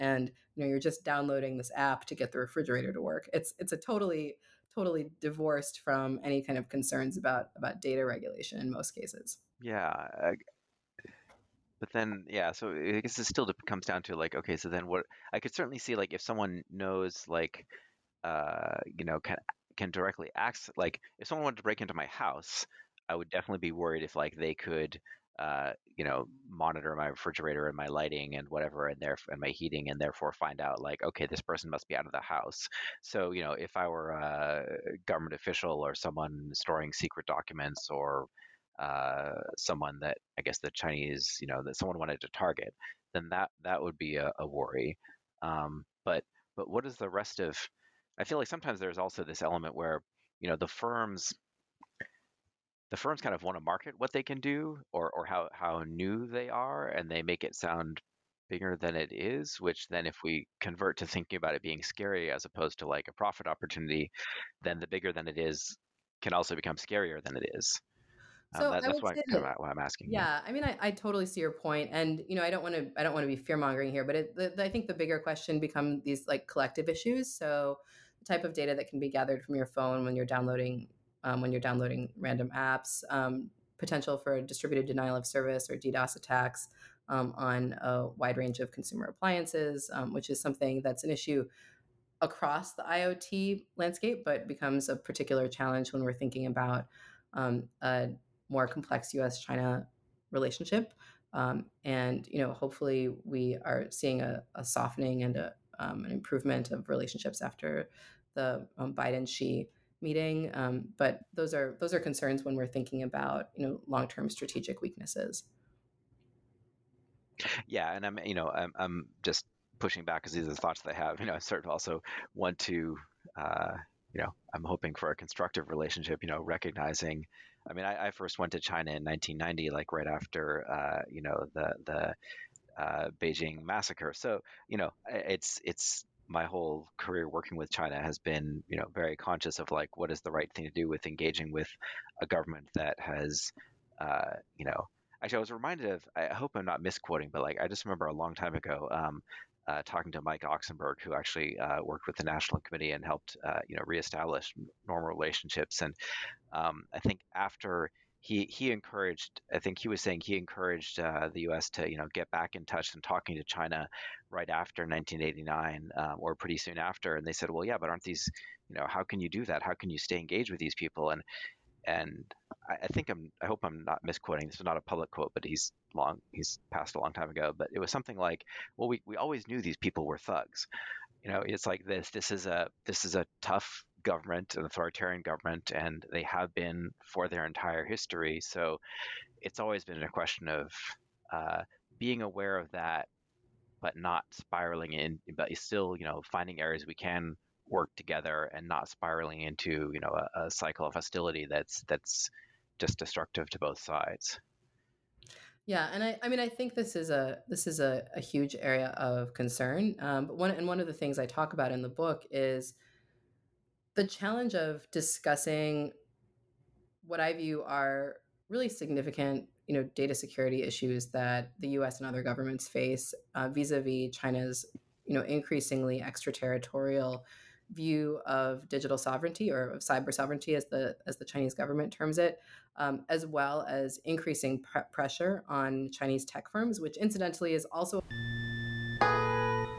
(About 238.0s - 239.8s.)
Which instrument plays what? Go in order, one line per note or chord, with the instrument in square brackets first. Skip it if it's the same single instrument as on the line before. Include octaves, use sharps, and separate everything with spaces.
[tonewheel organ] A#2 A6
[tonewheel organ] A#2 A4 A#6 [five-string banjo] G#4 [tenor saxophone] B4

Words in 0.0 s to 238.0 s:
And you know you're just downloading this app to get the refrigerator to work. It's it's a totally totally divorced from any kind of concerns about about data regulation in most cases. Yeah but then yeah so i guess it still comes down to like okay so then what i could certainly see like if someone knows like uh you know can can directly access like if someone wanted to break into my house i would definitely be worried if like they could uh, you know, monitor my refrigerator and my lighting and whatever, and there and my heating, and therefore find out like, okay, this person must be out of the house. So, you know, if I were a government official or someone storing secret documents or uh, someone that I guess the Chinese, you know, that someone wanted to target, then that that would be a, a worry. Um, but but what is the rest of? I feel like sometimes there's also this element where you know the firms the firms kind of want to market what they can do or or how how new they are, and they make it sound bigger than it is, which then if we convert to thinking about it being scary as opposed to like a profit opportunity, then the bigger than it is can also become scarier than it is. Um, so that, that's why, kind of why I'm asking. Yeah, you. I mean, I, I, totally see your point, and you know, I don't want to I don't want to be fear mongering here, but it, the, I think the bigger question become these like collective issues. So the type of data that can be gathered from your phone when you're downloading um, when you're downloading random apps, um, potential for distributed denial of service or DDoS attacks um, on a wide range of consumer appliances, um, which is something that's an issue across the IoT landscape, but becomes a particular challenge when we're thinking about um, a more complex U.S. China relationship. Um, and you know, hopefully, we are seeing a, a softening and a, an improvement of relationships after the um, Biden Xi meeting. Um, but those are those are concerns when we're thinking about you know long term strategic weaknesses. Yeah, and I'm you know I'm I'm just pushing back because these are the thoughts that I have. You know, I sort of also want to. Uh, you know, I'm hoping for a constructive relationship. You know, recognizing. I mean, I, I first went to China in 1990, like right after, uh, you know, the the uh, Beijing massacre. So, you know, it's it's my whole career working with China has been, you know, very conscious of like what is the right thing to do with engaging with a government that has, uh, you know, actually I was reminded of. I hope I'm not misquoting, but like I just remember a long time ago. Um, uh, talking to Mike Oksenberg, who actually uh, worked with the National Committee and helped, uh, you know, reestablish normal relationships. And um, I think after he he encouraged, I think he was saying he encouraged uh, the U.S. to, you know, get back in touch and talking to China right after 1989 um, or pretty soon after. And they said, well, yeah, but aren't these, you know, how can you do that? How can you stay engaged with these people? And and I, I, think I'm I hope I'm not misquoting. This is not a public quote, but he's long he's passed a long time ago. But it was something like, well, we, we always knew these people were thugs. You know, it's like this. This is a this is a tough government, an authoritarian government, and they have been for their entire history. So it's always been a question of uh, being aware of that, but not spiraling in, but still, you know, finding areas we can work together and not spiraling into you know a, a cycle of hostility that's that's just destructive to both sides. Yeah, and I, I mean, I think this is a this is a, a huge area of concern. Um, but one and one of the things I talk about in the book is the challenge of discussing what I view are really significant, you know, data security issues that the U.S. and other governments face uh, vis-a-vis China's, you know, increasingly extraterritorial view of digital sovereignty or of cyber sovereignty, as the as the Chinese government terms it, um, as well as increasing pr- pressure on Chinese tech firms, which incidentally is also